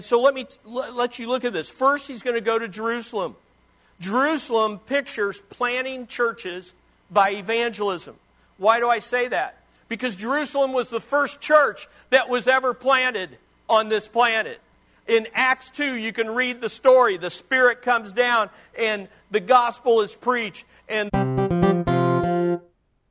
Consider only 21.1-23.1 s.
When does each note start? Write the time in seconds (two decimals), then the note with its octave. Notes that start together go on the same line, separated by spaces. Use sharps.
21.14 C3 G3 G4
21.38 G3 G4
21.51 F3
21.62 G3 G4
21.87 C3 F3 F4
22.24 F3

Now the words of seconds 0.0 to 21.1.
so let me let you look at this. First, he's going to go to Jerusalem. Jerusalem pictures planting churches by evangelism. Why do I say that? Because Jerusalem was the first church that was ever planted on this planet. In Acts 2, you can read the story. The Spirit comes down and the gospel is preached, and